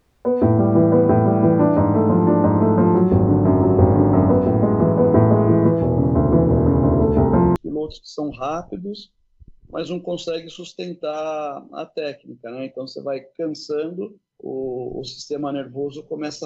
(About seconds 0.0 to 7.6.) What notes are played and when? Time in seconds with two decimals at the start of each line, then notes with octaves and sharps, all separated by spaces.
0.25 B3
0.42 A2
0.58 G3
0.75 E3
0.92 B3
1.09 A2
1.25 G3
1.43 E3
1.59 D4
1.76 G#2
1.94 A3
2.09 F3
2.27 D4
2.44 G#2
2.60 A3
2.78 F3
2.95 F#3
3.11 G#1
3.28 D3
3.45 F#2
3.62 F#3
3.78 G#1
3.96 D3
4.13 F#2
4.29 B3
4.46 A2
4.63 G#3
4.80 E3
4.98 B3
5.14 A2
5.30 G#3
5.48 E3
5.65 E3
5.81 E1
5.98 C#3
6.15 D2
6.32 E3
6.49 E1
6.66 C#3
6.83 D2
6.99 A3
7.16 C2
7.33 F3